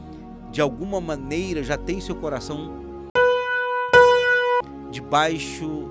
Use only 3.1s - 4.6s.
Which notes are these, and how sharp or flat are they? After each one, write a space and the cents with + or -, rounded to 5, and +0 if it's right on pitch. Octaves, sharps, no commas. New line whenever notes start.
B4 +0
B4 -15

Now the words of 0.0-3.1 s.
de alguma maneira já têm seu coração